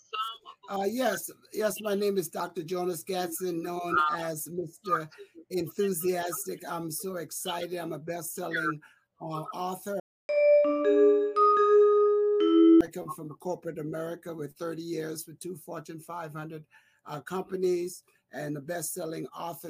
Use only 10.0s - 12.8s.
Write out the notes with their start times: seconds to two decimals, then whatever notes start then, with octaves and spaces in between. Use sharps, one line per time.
10.29 D5
10.64 D4
10.85 G#4
11.36 D#6
11.57 G#4
12.40 E4